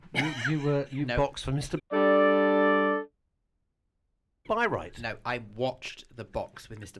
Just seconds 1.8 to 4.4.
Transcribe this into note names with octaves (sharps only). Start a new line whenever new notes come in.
G3 D4 A4 D5